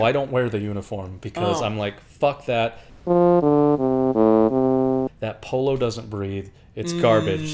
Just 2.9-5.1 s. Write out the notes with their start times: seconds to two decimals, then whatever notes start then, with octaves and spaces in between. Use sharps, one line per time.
3.07 F3
3.42 D3
3.79 C3
4.15 A2
4.51 C3